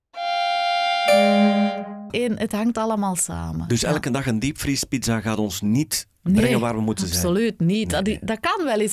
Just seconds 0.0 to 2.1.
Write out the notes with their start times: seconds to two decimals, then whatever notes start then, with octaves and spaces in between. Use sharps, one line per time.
0.17 F5 G5
1.08 G#3 D5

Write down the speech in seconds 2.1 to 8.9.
één, het hangt allemaal samen. Dus Ja. elke dag een diepvriespizza gaat ons niet Nee, brengen waar we moeten zijn. absoluut niet. Nee, dat, dat kan wel eens.